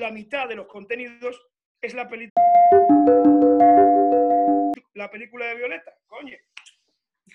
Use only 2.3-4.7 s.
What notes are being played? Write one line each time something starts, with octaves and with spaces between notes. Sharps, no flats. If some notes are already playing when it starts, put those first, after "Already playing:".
F5
F5
G4
D4
B4
D4
B4
F5
G4
G4
B4
F5
D4